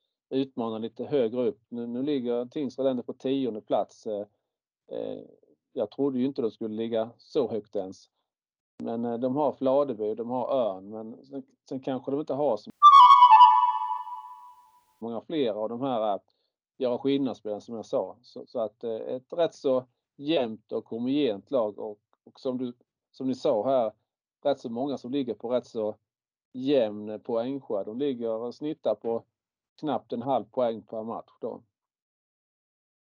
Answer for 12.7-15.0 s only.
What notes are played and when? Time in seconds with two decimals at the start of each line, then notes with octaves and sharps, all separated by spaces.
12.82 D6
12.90 C#6
12.99 B5
13.08 C#6
13.20 B5
13.30 A5
13.39 B5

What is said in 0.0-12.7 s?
utmana lite högre upp. Nu, nu ligger Tingsryd ändå på tionde plats. Eh, eh, jag trodde ju inte de skulle ligga så högt ens. Men de har Fladeby, de har Örn men sen, sen, kanske de inte har så